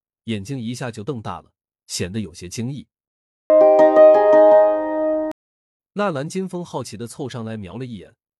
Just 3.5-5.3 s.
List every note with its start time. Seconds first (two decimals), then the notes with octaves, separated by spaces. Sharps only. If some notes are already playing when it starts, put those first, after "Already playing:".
Already playing: D#4 C5
3.61 G4
3.79 D#4
3.96 D#5
4.14 G#4
4.33 D#4
4.51 D#4